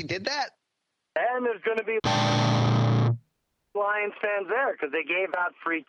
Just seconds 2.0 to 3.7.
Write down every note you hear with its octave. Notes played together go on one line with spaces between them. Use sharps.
A#2 D3 G#3 D5 G5 A5